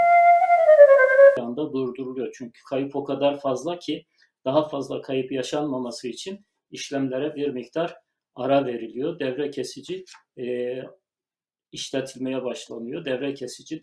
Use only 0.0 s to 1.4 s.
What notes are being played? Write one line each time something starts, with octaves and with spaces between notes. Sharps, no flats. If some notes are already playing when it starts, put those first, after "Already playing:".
Already playing: F5
F#5
F5
E5
D#5
D5
C#5
C5
C5
C#5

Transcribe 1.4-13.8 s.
anda durduruluyor. Çünkü kayıp o kadar fazla ki daha fazla kayıp yaşanmaması için işlemlere bir miktar ara veriliyor. Devre kesici e, işletilmeye başlanıyor. Devre kesici